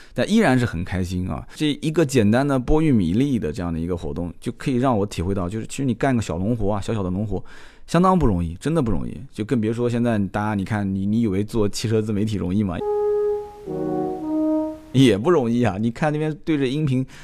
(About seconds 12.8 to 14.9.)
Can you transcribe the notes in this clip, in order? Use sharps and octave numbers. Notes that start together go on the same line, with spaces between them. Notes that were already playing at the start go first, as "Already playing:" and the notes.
Already playing: G#4
D#2 D#3 F#3 F#4
D#4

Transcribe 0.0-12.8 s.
但依然是很开心啊！这一个简单的剥玉米粒的这样的一个活动，就可以让我体会到，就是其实你干个小农活啊，小小的农活，相当不容易，真的不容易，就更别说现在大家你看你你以为做汽车自媒体容易吗？